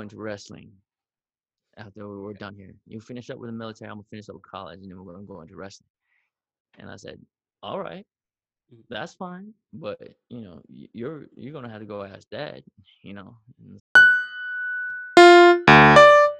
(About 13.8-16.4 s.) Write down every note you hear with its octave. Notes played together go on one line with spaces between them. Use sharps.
F#6
F4
D2
D5